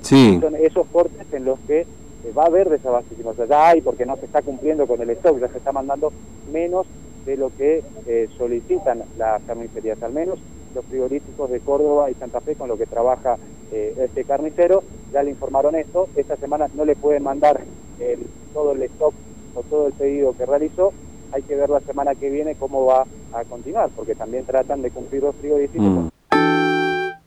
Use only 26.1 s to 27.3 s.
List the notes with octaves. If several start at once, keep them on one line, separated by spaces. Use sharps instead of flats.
E3 D4 F#4 A4 G5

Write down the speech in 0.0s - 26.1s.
Son esos cortes en los que eh, va a haber desabastecimiento, o sea, ya hay porque no se está cumpliendo con el stock, ya se está mandando menos de lo que eh, solicitan las carnicerías, al menos los frigoríficos de Córdoba y Santa Fe con lo que trabaja eh, este carnicero, ya le informaron esto, esta semana no le pueden mandar todo el stock o todo el pedido que realizó, hay que ver la semana que viene cómo va a continuar, porque también tratan de cumplir los frigoríficos con mm.